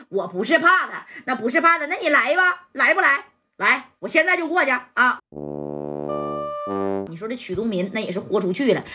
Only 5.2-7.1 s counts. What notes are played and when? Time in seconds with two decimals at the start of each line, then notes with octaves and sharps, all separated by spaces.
5.34 D2
6.09 D5
6.67 G2